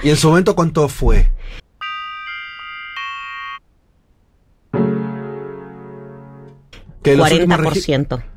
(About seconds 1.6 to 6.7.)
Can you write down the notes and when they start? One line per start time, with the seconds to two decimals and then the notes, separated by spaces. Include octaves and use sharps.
1.81 D#6 G6 B6 D7 F7
2.26 F6 C7 F#7
2.59 D#6
2.96 C#6 A#6 D7 E7 G7
4.73 C#3 F#3 A3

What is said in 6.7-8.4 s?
Que 40%.